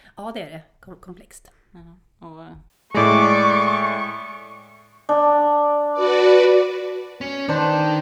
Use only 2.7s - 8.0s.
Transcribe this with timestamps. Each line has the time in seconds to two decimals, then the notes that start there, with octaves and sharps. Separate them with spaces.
2.94 A2 G#3 D5 C#6
5.09 D4
5.93 F#4 B4 D5
7.21 C#4
7.49 D#3 D4 C5